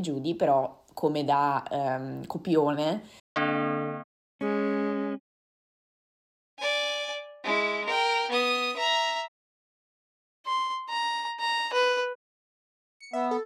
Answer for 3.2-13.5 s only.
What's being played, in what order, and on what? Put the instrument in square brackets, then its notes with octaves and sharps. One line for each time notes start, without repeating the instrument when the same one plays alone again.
[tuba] D3 [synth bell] A#3 C4 D4
[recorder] G#3 [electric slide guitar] C#4
[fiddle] D5 G#5
G#3 E4
A#4 G5
B3 D#6
E5 A#5
C6
A#5
A#5
B4
[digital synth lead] C#7
[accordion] B3 [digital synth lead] E5
[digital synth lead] A4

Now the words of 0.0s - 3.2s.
Judy, però come da um, copione